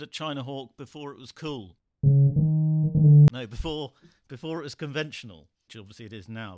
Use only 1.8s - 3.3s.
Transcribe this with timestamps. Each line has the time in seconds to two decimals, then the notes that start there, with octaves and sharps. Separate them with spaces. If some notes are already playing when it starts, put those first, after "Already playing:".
2.03 C#3
2.36 D#3
2.95 D#3
3.03 D3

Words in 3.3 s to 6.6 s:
No, before before it was conventional, which obviously it is now.